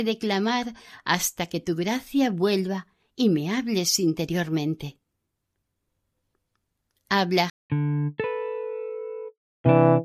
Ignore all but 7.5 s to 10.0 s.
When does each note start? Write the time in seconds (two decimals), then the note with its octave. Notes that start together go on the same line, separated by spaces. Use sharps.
7.72 D3
8.20 A4 B4
9.66 C3 E3 D4